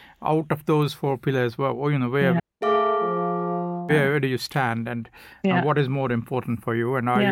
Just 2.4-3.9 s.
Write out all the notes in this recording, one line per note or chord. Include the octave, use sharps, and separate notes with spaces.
A3 G#4 F5 D6
F3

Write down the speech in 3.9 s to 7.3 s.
where, where do you stand, and, yeah. and, what is more important for you, and are yeah.